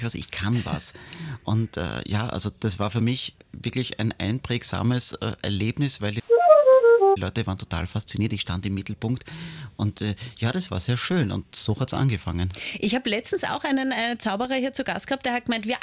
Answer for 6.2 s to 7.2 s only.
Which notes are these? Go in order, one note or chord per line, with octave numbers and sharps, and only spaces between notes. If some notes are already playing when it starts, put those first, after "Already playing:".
A#4
F5
D#5
D5
C5
A#4
G4